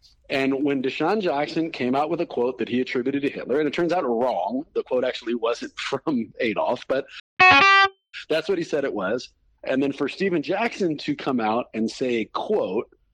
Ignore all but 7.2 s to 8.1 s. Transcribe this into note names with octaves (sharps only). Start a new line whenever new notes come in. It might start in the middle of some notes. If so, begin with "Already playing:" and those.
F#4
C#4
G4